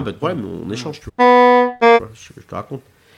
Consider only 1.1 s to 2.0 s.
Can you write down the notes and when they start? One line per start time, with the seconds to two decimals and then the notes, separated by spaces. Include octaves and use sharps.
1.20 B3
1.82 A#3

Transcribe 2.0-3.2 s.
vois, je, je te raconte.